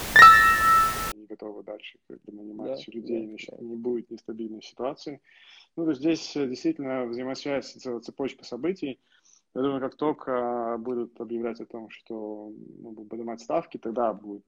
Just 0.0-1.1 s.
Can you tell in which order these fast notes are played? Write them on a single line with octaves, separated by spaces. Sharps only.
A6 A#6 E6